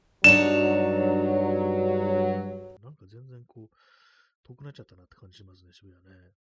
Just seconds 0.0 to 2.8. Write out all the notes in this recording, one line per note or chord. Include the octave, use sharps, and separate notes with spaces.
G2 F#3 D4 D#4 C#5 E7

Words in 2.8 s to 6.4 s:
なんか全然こう、遠くなっちゃったなって感じしますね、渋谷ね。